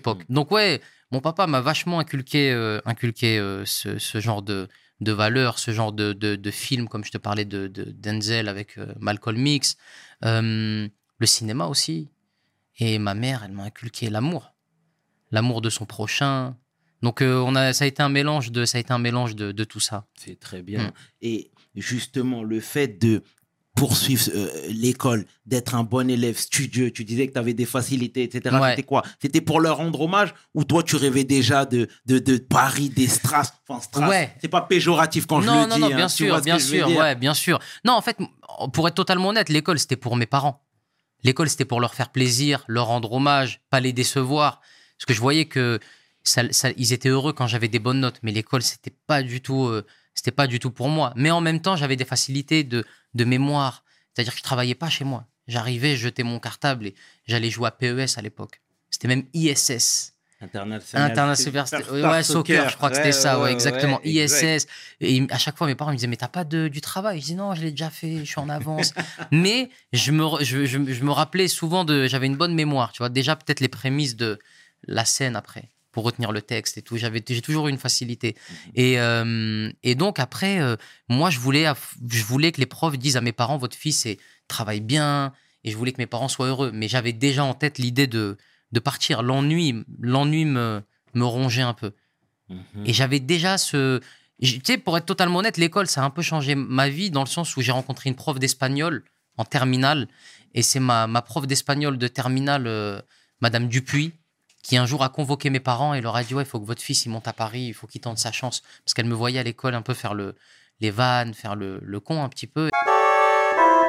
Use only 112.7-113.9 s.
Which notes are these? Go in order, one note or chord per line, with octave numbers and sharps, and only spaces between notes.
F5 G#5 C#6
G4 A4 C#5 D5
E4 F4 C5 E5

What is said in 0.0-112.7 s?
époque. Donc ouais, mon papa m'a vachement inculqué euh, inculqué ce, ce genre de de valeurs, ce genre de de, de films comme je te parlais de, de Denzel avec euh, Malcolm X, Euh, le cinéma aussi. Et ma mère, elle m'a inculqué l'amour, l'amour de son prochain. Donc euh, on a ça a été un mélange de ça a été un mélange de, de tout ça. C'est très bien. Mm. Et justement, le fait de poursuivre euh, l'école, d'être un bon élève studieux, tu disais que tu avais des facilités, etc. Ouais. C'était quoi? C'était pour leur rendre hommage? Ou toi tu rêvais déjà de, de, de Paris, des strass? Enfin, strass, Ouais. c'est pas péjoratif quand je non, le non, dis. non, hein, bien sûr, bien je sûr, ouais, bien sûr. Non, en fait, pour être totalement honnête, l'école, c'était pour mes parents. L'école, c'était pour leur faire plaisir, leur rendre hommage, pas les décevoir. Parce que je voyais que ça, ça- ils étaient heureux quand j'avais des bonnes notes, mais l'école, c'était pas du tout, euh, c'était pas du tout pour moi. Mais en même temps, j'avais des facilités de, de mémoire. C'est-à-dire que je travaillais pas chez moi. J'arrivais, je jetais mon cartable et j'allais jouer à PES à l'époque. C'était même ISS. International, International Super Super- Star ouais, soccer, je crois que c'était ça, ouais, exactement. ISS. Et à chaque fois, mes parents me disaient, mais t'as pas de, du travail? Je dis, non, je l'ai déjà fait, je suis en avance. mais je me, je, je- je me rappelais souvent de. J'avais une bonne mémoire, tu vois. Déjà, peut-être les prémices de la scène après, pour retenir le texte et tout. J'avais, j'ai toujours eu une facilité. Et, euh, et donc, après, euh, moi, je voulais, je voulais que les profs disent à mes parents, votre fils est, travaille bien. Et je voulais que mes parents soient heureux. Mais j'avais déjà en tête l'idée de, de partir. L'ennui, l'ennui me, me rongeait un peu. Mhm. Et j'avais déjà ce. Tu sais, pour être totalement honnête, l'école, ça a un peu changé ma vie dans le sens où j'ai rencontré une prof d'espagnol en terminale. Et c'est ma, ma prof d'espagnol de terminale, euh, Madame Dupuis, qui un jour a convoqué mes parents et leur a dit Ouais, il faut que votre fils il monte à Paris, il faut qu'il tente sa chance. Parce qu'elle me voyait à l'école un peu faire le, les vannes, faire le, le con un petit peu.